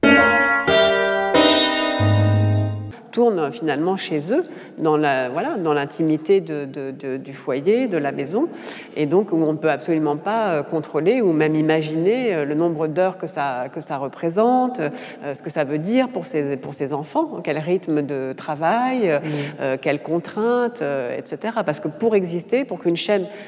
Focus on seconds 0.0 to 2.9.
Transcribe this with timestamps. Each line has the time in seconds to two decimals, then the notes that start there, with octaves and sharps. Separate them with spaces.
0.03 A3 A#3 C#4 D4
0.17 A#4 C#5 F5 C6
0.67 G3 G4 A#4 E5 G5 F6
1.34 C4 D4 D#4 B4
1.99 G#2 A3 A#3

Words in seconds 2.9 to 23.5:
tournent finalement chez eux, dans la, voilà, l'intimité du foyer, de la maison, et donc où on ne peut absolument pas euh, contrôler ou même imaginer euh, le nombre d'heures que ça, que ça représente, euh, ce que ça veut dire pour ces, pour ces enfants quel rythme de travail, euh, quelles contraintes, euh, etc. Parce que pour exister, pour qu'une chaîne